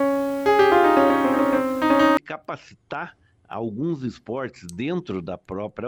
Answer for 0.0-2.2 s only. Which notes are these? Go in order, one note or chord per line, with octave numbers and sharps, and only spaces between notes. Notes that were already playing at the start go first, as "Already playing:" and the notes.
Already playing: C#4
G#4
G4
F4
D#4
C#4
C#4
C4
D#4
C#4
C4
D#4
C#4
D#4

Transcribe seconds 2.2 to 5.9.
capacitar alguns esportes dentro da própria